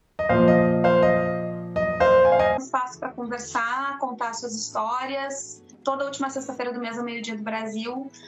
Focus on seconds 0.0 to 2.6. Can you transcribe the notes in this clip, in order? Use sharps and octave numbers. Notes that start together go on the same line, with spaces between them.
D#5
A#2 F3 C5 F5
D#5
C5 F5
D#5
D#5
C5 F5
G#5
F5
D#5 G#5